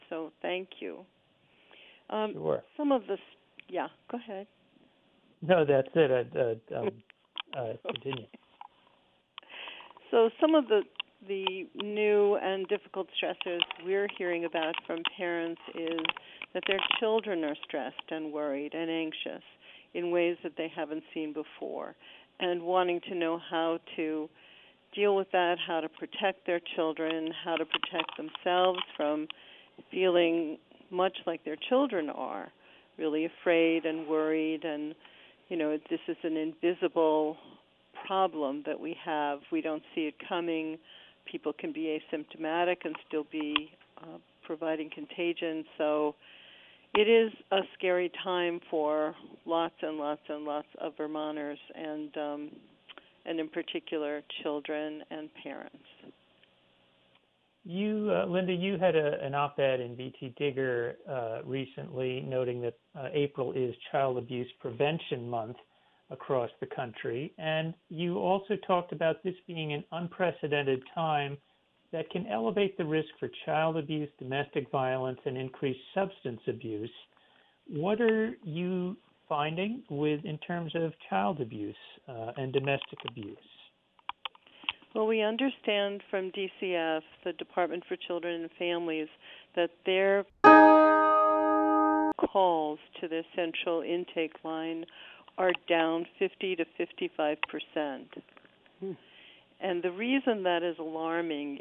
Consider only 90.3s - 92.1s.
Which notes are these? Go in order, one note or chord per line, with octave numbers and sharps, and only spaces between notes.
D#4 G#4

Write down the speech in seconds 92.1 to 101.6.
calls to the central intake line are down 50 to 55 percent. Hmm. And the reason that is alarming